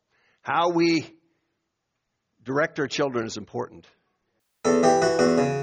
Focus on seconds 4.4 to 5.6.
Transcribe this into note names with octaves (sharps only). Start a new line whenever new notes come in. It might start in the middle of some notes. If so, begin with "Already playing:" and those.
E2 A4
E3 G4
E3 F#4
E2 F#4
C#3